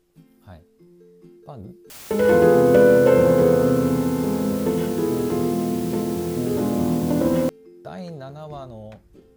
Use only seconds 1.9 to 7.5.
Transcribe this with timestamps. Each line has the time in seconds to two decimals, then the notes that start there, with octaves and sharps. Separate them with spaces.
2.11 G#3 A4
2.19 B4
2.29 E2 F4 A4
2.42 G#4 B4
2.54 C3
2.74 G#3 B4 D5
2.95 C3
3.06 A4 C5
3.17 E2
3.38 E2 G#4 B4
3.59 C3
3.80 E2
4.02 C3
4.24 G#3
4.45 G#3
4.65 E2 F4 A4
4.87 E2
4.98 E4 G#4
5.09 B2
5.19 G#4
5.30 E2 F4 A4
5.51 G#3
5.73 E2
5.93 G#3 F4 A4
6.15 E2
6.36 B2
6.46 G#4
6.57 G#3 D4 F4
6.78 E2
7.00 E2
7.10 D4
7.21 E2 C4 E4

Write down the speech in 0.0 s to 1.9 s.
はい。まあ、